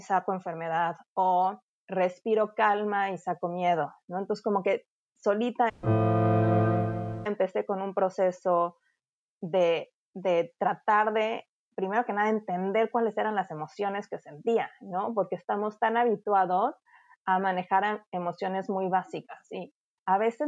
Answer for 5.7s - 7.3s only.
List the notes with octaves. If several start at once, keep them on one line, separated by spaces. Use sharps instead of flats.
A2 F3